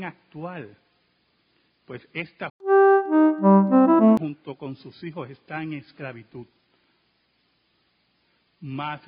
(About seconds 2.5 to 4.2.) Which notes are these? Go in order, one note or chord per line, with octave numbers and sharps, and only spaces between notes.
G4
D#4
G3
C4
E4
A3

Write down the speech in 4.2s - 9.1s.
junto con sus hijos está en esclavitud. Mas